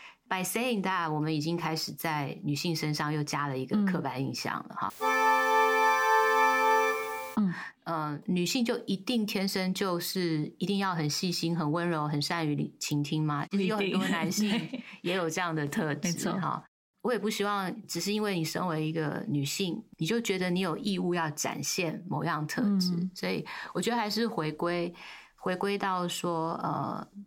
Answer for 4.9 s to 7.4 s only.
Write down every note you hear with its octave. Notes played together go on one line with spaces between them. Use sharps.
C4 A4 D6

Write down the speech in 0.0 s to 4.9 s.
By saying that，我们已经开始在女性身上又加了一个刻板印象了哈。